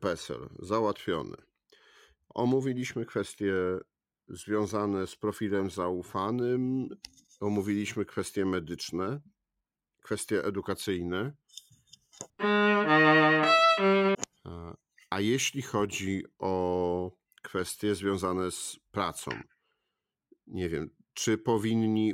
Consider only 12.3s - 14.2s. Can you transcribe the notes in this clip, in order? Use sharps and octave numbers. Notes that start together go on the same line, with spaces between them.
G#3
D#3
E5
G3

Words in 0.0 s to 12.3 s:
PESEL, załatwiony. Omówiliśmy kwestie związane z profilem zaufanym, omówiliśmy kwestie medyczne, kwestie edukacyjne.